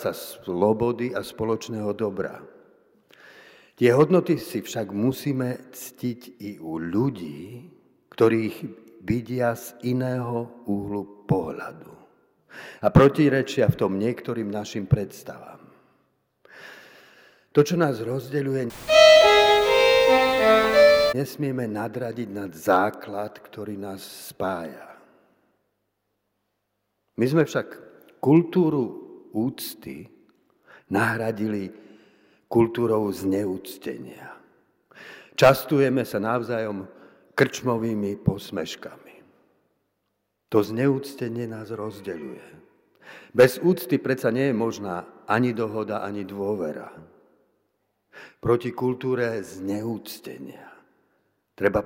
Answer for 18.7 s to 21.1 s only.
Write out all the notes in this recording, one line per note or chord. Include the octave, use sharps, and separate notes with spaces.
D#5 E5
G#4
A#4 C5
C4
A3
D5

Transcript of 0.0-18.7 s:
sa slobody a spoločného dobra. Tie hodnoty si však musíme ctiť i u ľudí, ktorých vidia z iného úhlu pohľadu. A protirečia v tom niektorým našim predstavám. To, čo nás rozdeľuje,